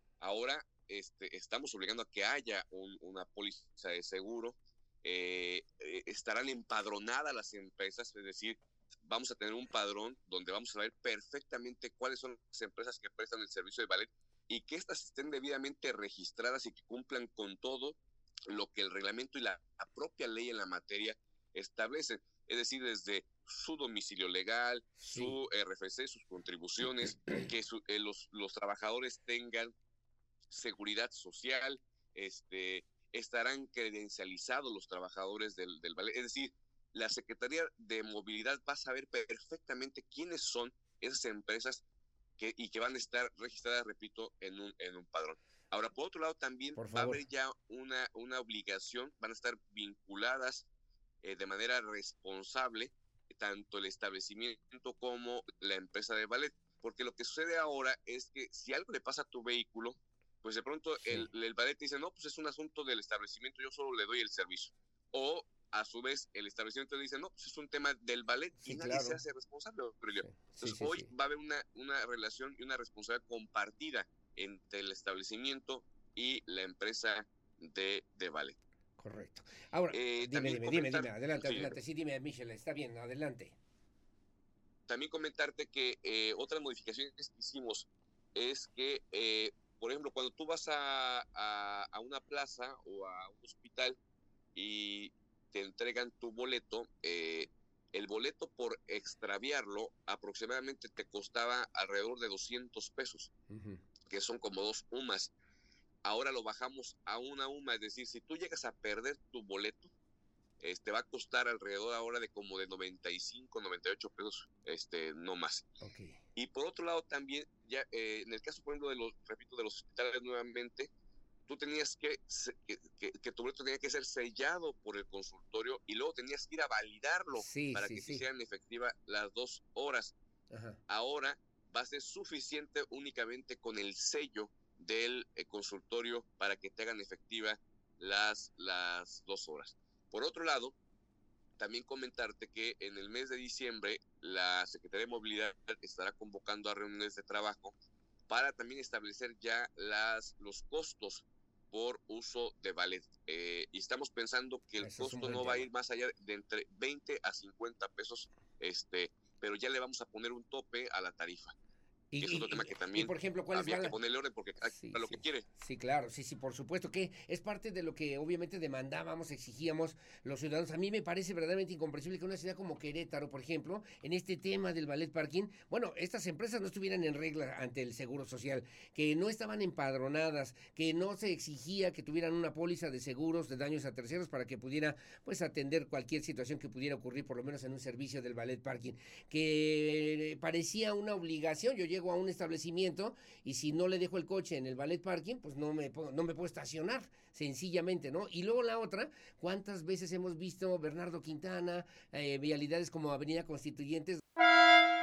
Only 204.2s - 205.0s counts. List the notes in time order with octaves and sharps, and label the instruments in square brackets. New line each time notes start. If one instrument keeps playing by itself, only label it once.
[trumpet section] E4 F5